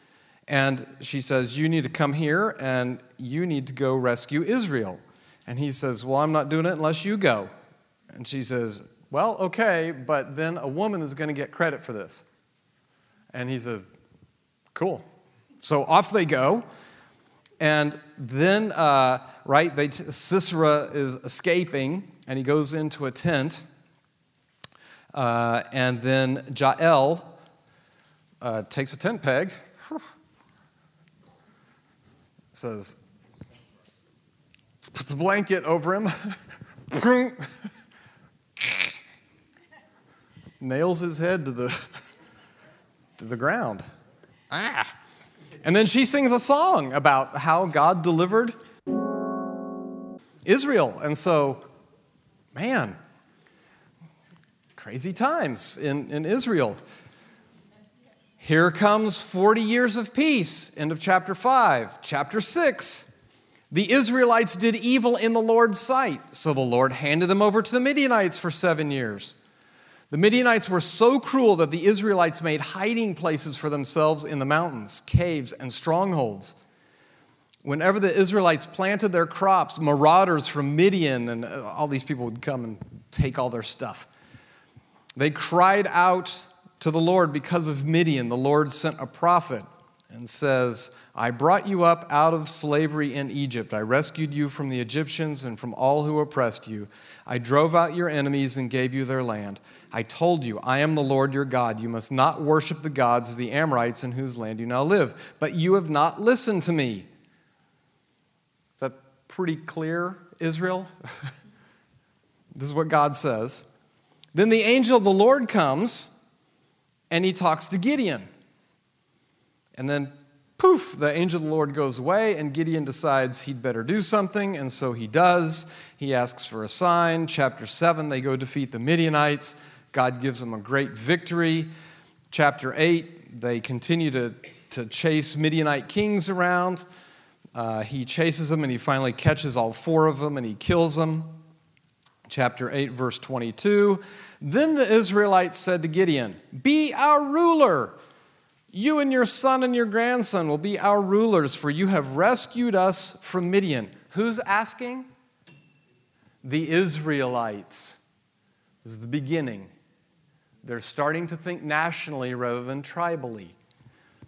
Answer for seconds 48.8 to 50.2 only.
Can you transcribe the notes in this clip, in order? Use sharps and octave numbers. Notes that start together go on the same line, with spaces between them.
F#3 G#3 A3 C4 C#4 F#4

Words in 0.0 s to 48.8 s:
and she says, You need to come here and you need to go rescue Israel. And he says, Well, I'm not doing it unless you go. And she says, Well, okay, but then a woman is going to get credit for this. And he said, Cool. So off they go. And then, uh, right, they, Sisera is escaping and he goes into a tent. Uh, and then Jael uh, takes a tent peg says, puts a blanket over him, nails his head to the, to the ground. Ah. And then she sings a song about how God delivered